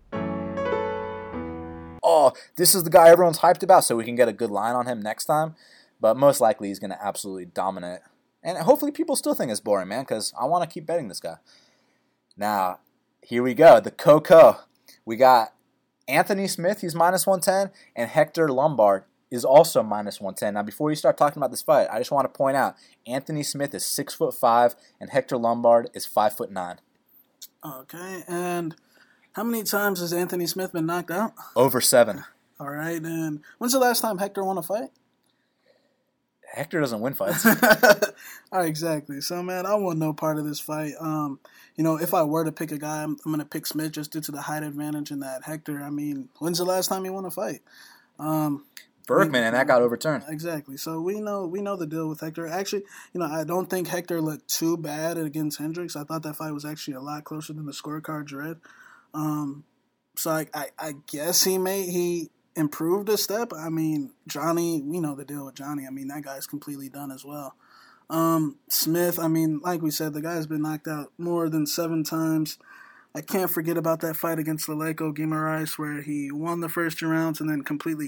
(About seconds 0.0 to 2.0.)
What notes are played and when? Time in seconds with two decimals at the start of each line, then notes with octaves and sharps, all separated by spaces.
0.12 F#2 E3 A3 C#4 C#5
0.57 C#5
0.65 B4
0.72 A4
1.32 E2 E3 B3